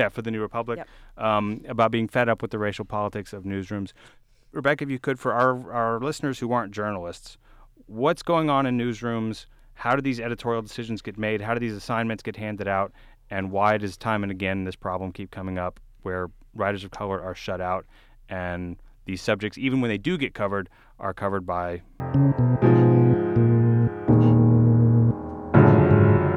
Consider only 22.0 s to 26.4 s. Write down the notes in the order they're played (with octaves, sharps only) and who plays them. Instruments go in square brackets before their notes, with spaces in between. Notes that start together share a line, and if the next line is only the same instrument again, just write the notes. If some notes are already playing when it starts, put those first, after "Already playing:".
Already playing: [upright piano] F1 F2 C3
[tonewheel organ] C#3
B2
[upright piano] G#2 F3 G#3 [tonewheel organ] B2
[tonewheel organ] A#2
[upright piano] E1 D#2 D#3 G#3 [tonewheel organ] A#2
[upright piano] F#1 F#2 D3 F3 G#3 [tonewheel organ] A2
[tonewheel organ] G#2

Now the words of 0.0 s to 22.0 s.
Yeah, for the New Republic, Yep. um, about being fed up with the racial politics of newsrooms. Rebecca, if you could, for our, our listeners who aren't journalists, what's going on in newsrooms? How do these editorial decisions get made? How do these assignments get handed out? And why does time and again this problem keep coming up where writers of color are shut out and these subjects, even when they do get covered, are covered by